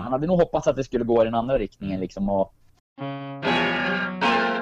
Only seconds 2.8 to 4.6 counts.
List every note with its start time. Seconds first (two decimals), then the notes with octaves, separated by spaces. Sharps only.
2.98 C#3
3.43 E2 C3 F3 G3 C#5
3.83 F#3
4.21 G#3 A#3 C4 F4 A#4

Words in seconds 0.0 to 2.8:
man hade nog hoppats att det skulle gå i den andra riktningen liksom och